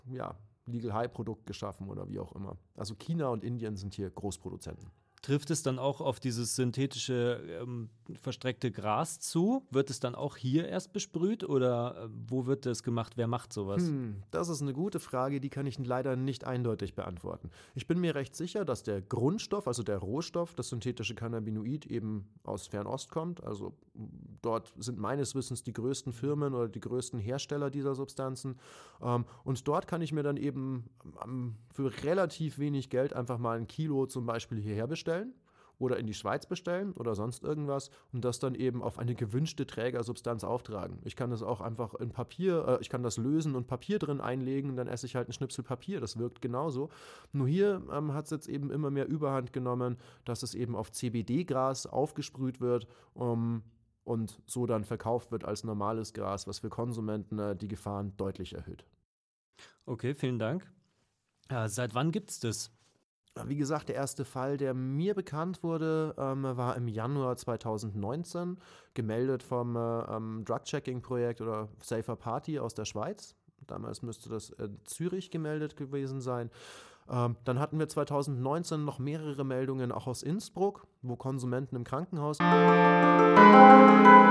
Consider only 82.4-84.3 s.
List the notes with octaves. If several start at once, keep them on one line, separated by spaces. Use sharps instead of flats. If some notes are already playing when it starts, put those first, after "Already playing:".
Already playing: F3 D4 D5
A4
D5
D4
D4
A4
G#3 B4
C4
C4
G#4
B4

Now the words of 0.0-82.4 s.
ja, Legal High Produkt geschaffen oder wie auch immer. Also China und Indien sind hier Großproduzenten. Trifft es dann auch auf dieses synthetische ähm, verstreckte Gras zu? Wird es dann auch hier erst besprüht oder äh, wo wird das gemacht? Wer macht sowas? Hm, das ist eine gute Frage, die kann ich leider nicht eindeutig beantworten. Ich bin mir recht sicher, dass der Grundstoff, also der Rohstoff, das synthetische Cannabinoid eben aus Fernost kommt. Also dort sind meines Wissens die größten Firmen oder die größten Hersteller dieser Substanzen. Ähm, und dort kann ich mir dann eben ähm, für relativ wenig Geld einfach mal ein Kilo zum Beispiel hierher bestellen bestellen oder in die Schweiz bestellen oder sonst irgendwas und das dann eben auf eine gewünschte Trägersubstanz auftragen. Ich kann das auch einfach in Papier, äh, ich kann das lösen und Papier drin einlegen, dann esse ich halt ein Schnipsel Papier. Das wirkt genauso. Nur hier ähm, hat es jetzt eben immer mehr Überhand genommen, dass es eben auf CBD-Gras aufgesprüht wird. Um, und so dann verkauft wird als normales Gras, was für Konsumenten äh, die Gefahren deutlich erhöht. Okay, vielen Dank. Ja, seit wann gibt es das? Wie gesagt, der erste Fall, der mir bekannt wurde, ähm, war im Januar 2019, gemeldet vom äh, ähm, Drug-Checking-Projekt oder Safer Party aus der Schweiz. Damals müsste das in Zürich gemeldet gewesen sein. Ähm, dann hatten wir 2019 noch mehrere Meldungen auch aus Innsbruck, wo Konsumenten im Krankenhaus